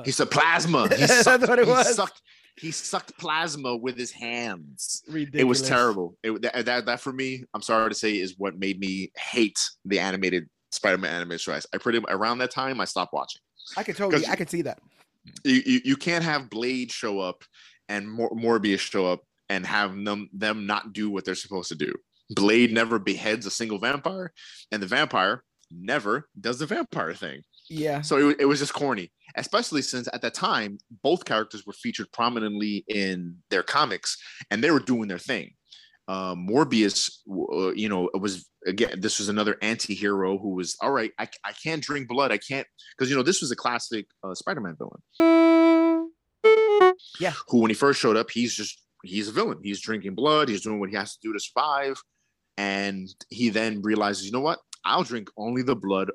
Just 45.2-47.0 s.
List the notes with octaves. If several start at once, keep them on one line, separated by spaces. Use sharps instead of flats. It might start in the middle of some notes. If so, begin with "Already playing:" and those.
Already playing: E4
A4
A4
G#4
F#4